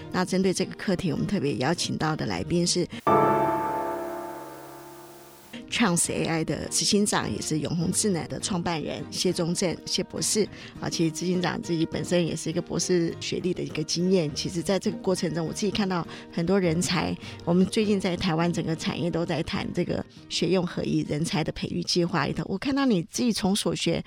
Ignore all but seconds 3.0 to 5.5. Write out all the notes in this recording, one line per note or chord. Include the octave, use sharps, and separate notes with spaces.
G#1 C#2 E4 A4 D6